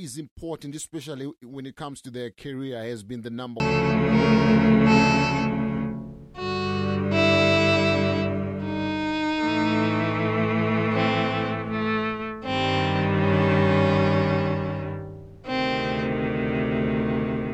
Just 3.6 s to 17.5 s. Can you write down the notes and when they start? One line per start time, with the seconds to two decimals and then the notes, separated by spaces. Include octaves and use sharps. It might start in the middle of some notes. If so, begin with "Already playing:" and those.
Already playing: D2 C#3 F3 A3 A4
4.11 A#4
4.86 A4
6.38 G2 D3 G3 F#4
7.14 E4
8.66 D#4
9.42 A2 E3 A3
10.94 C4
11.69 A3
12.45 G2 D#3 G3 C4
13.20 C#4
15.48 D2 C3 D#3 C4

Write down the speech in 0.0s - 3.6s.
is important, especially when it comes to their career, has been the number